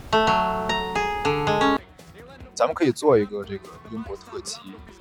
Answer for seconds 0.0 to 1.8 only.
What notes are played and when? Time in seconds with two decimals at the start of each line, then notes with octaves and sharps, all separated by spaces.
0.13 A3
0.27 F#3
0.69 A#5
0.95 G#4
1.25 D3
1.47 G#3
1.61 C#4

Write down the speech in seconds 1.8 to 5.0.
咱们可以做一个这个英国特辑，